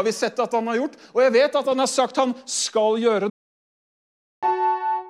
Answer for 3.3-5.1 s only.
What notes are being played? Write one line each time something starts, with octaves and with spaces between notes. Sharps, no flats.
F#4 A5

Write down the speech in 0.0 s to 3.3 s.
vi sett at han har gjort, og jeg vet at han har sagt han skal gjøre